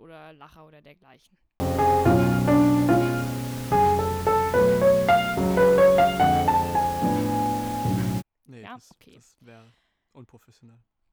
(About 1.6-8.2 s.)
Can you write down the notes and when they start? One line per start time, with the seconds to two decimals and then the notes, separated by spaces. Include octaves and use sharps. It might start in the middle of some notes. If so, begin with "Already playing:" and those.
Already playing: F1 F2 C#3 F3
1.79 G#4
2.05 B1 B2 F#3 C#4 F4
2.48 D4
2.88 B2 G#3 C#4 F4
3.71 F1 F2 C#3 F#3 G#4
3.99 A4
4.27 A4
4.54 B2 F#3 A3 B4
4.81 C#5
5.09 F5
5.37 C#2 C#3 F#3
5.57 B4
5.78 C#5
5.98 F5
6.20 F2 D3 G#3 F#5
6.48 A5
6.75 G#5
7.02 A2 F3 B3 D4
7.85 B1 A2 F#3 C#4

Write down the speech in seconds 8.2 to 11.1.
Nee, Ja, das, okay. das wäre unprofessionell.